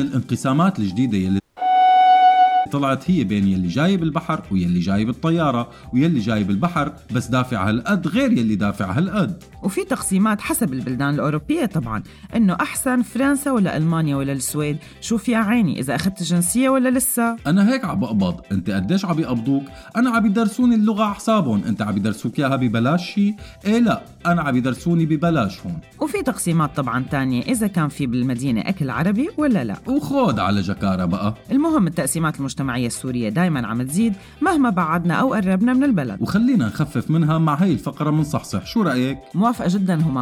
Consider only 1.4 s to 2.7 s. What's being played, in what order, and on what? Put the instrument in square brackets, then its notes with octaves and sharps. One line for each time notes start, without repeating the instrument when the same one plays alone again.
[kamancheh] F#5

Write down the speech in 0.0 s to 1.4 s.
الانقسامات الجديدة يلي